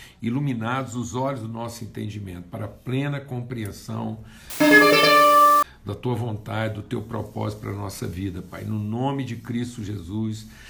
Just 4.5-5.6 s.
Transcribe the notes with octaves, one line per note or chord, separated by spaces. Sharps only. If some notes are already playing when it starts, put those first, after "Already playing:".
D4
G#4
D5
A4
D5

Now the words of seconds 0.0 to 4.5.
iluminados os olhos do nosso entendimento para a plena compreensão